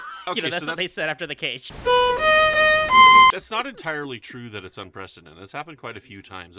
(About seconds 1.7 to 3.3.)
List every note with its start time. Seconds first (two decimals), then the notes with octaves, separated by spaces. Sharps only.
1.86 B4
2.20 D#5
2.56 D#5
2.92 C6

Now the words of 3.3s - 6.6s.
That's not entirely true that it's unprecedented. It's happened quite a few times.